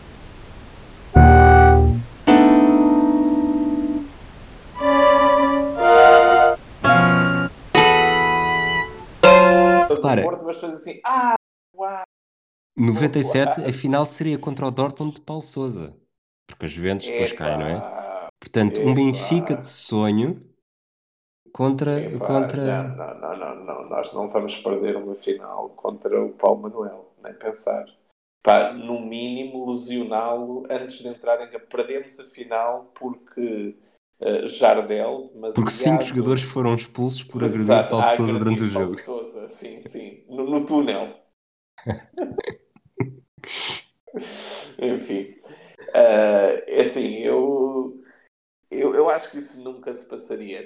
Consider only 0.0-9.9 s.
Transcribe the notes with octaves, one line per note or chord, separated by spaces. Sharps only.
A#1 D#2 A#2 G4 F#5
A3 B3 D4 D#4 A4
C#4 D5 B5
F4 A#4 D#5 F5 F#5
B2 F3 C#4 E5 F5 F6
E2 F#4 G#4 A4 B5
F#3 F4 C5 G#5 A5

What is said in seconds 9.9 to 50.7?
o repara. Porto, mas fazes assim, ah, uau, 97, Uau. a final seria contra o Dortmund de Paulo Sousa, porque a Juventus depois cai, não é? Portanto, um. Benfica de sonho contra. Epá, contra... Não, não, não, não, nós não vamos perder uma final contra o Paulo Manuel, nem pensar. Pá, no mínimo lesioná-lo antes de entrar em perdemos a final porque uh, Jardel, demasiado... Porque cinco jogadores foram expulsos por agredir Exato, Paulo a Sousa agredir durante o jogo. Sousa, sim, sim, no, no túnel. Enfim, uh, assim, eu, eu, eu acho que isso nunca se passaria.